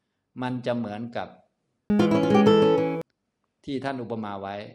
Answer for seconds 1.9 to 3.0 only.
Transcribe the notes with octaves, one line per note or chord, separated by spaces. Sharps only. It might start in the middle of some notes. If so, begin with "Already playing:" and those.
Already playing: G#3
E3 F4
E4
C#4
F4
G#3 G4
E3 A4
C#4
E3